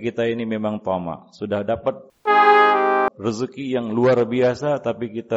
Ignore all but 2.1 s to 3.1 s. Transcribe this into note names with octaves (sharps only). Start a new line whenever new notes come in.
G#3 C4 D#4 G4 G#4
G4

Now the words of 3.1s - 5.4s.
rezeki yang luar biasa tapi kita